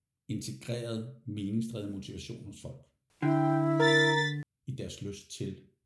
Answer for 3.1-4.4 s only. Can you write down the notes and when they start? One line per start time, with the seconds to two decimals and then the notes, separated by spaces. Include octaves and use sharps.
3.22 D3 E4 G5
3.79 A#4 A6 B6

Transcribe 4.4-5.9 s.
i deres lyst til